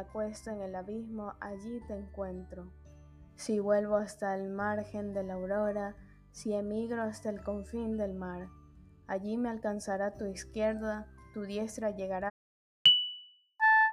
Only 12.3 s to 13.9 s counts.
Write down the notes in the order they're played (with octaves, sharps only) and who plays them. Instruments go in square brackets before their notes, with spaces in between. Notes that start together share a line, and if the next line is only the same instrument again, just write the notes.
[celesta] F#7
[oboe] A5